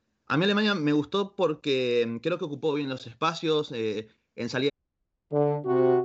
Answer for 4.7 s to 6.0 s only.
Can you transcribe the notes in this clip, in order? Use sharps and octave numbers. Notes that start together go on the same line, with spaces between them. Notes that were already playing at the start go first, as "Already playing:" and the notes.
D3
C3 F#4